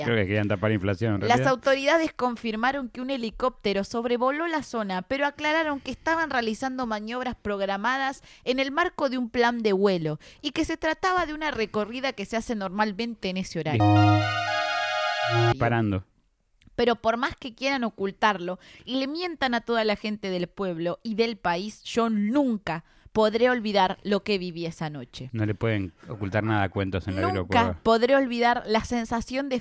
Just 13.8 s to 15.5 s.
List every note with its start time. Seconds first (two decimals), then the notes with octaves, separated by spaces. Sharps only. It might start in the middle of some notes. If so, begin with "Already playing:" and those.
Already playing: G#2 D#5 D#6
13.96 F5 F6
14.22 F#5 F#6
14.47 G#5 G#6
15.25 A#2